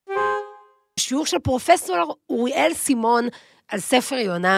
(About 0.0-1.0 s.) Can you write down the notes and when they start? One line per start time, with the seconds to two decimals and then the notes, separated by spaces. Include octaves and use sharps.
0.09 G4
0.16 G#4 C5